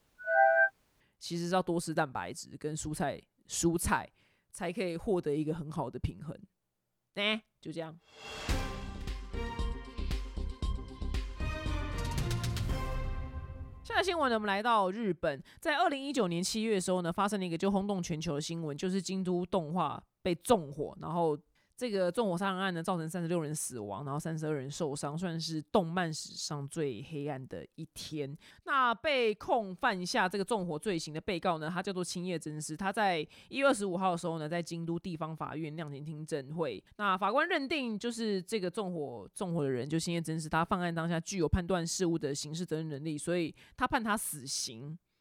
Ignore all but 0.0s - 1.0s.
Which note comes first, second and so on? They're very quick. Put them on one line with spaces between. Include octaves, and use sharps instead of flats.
F#6 E5 G6 G5